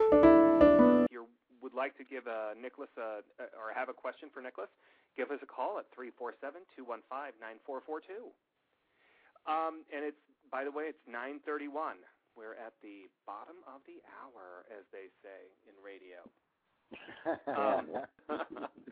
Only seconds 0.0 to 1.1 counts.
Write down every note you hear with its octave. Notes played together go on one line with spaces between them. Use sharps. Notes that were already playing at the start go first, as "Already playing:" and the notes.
Already playing: A4
D4
E4
D4
B3